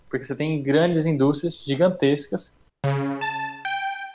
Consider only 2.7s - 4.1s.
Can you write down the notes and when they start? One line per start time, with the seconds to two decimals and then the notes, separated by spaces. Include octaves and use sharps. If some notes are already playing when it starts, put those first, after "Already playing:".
2.84 C#3
3.21 A5
3.65 G5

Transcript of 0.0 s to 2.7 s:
porque você tem grandes indústrias gigantescas